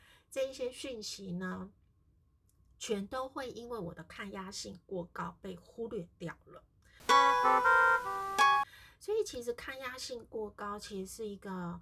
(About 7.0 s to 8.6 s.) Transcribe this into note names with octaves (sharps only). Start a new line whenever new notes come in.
C#4 B4 C#5 B5 C#6
G#5
C4 G4 A4
A#4 C5
G4
G#5 C#6